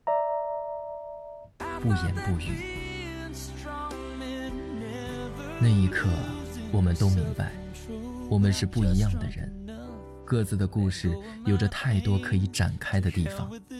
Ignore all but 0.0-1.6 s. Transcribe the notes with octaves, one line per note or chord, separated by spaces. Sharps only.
D5 E5 A#5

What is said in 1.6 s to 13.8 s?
不言不语。那一刻，我们都明白，我们是不一样的人，各自的故事有着太多可以展开的地方，